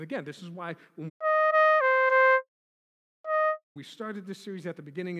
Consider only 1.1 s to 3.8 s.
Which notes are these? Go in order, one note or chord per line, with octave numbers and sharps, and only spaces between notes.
D#5
D#5
C5
C5
D#5